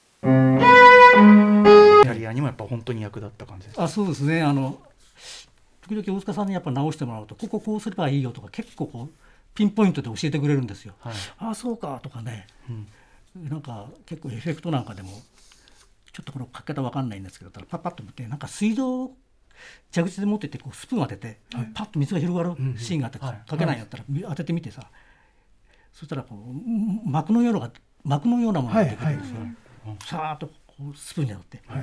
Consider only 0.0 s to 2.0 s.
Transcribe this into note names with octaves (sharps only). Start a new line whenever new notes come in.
C3
B4
G#3
G#4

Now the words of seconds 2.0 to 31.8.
えャリアにもやっぱ本当に役立った感じですか？あそうですね。あの時々大塚さんにやっぱ直してもらうとこここうすればいいよとか結構こうピンポイントで教えてくれるんですよ。はい。ああそうかとかね。うん。なんか結構エフェクトなんかでもちょっとこの書き方わかんないんですけどパッパッと見てなんか水道を蛇口で持ってってこうスプーン当てて、パッと水が広がるシーンがあって、はい。書けないんやったら、当ててみてさ。そしたらこう膜のような膜のようなものが出てくるんですよ。さーっとこうスプーンに当って、